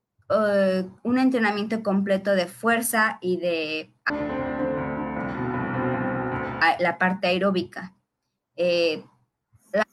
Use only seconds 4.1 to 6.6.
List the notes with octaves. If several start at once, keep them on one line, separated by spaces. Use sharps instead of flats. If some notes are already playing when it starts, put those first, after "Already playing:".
Already playing: D2 D4
D3
C4
D2
D3 C4
D2
D3
C2
B2
C2
B2 C4
C2
B2
D2